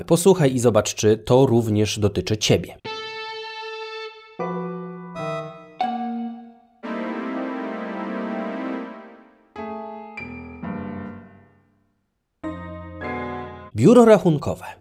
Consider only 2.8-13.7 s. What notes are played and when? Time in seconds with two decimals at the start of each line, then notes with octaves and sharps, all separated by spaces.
2.86 A4
4.39 F3 F#4 B4 D6
5.15 D#3 E5 D#6
5.81 A#3 F#5
6.83 G3 A3 A#3 C4 D#4 E4
9.56 A3 G#4
10.17 E1 D7
10.63 F#1 G2
12.43 F2 D#4 C5 A#6
13.01 B2 D3 G#3 G#6 C7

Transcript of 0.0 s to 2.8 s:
Posłuchaj i zobacz, czy to również dotyczy Ciebie.